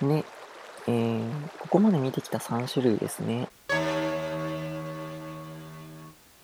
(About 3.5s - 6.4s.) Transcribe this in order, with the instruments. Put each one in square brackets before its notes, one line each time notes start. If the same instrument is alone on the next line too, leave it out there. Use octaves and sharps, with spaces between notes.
[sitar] D#2 C#5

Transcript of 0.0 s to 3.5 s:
ね、えー、ここまで見てきた3種類ですね。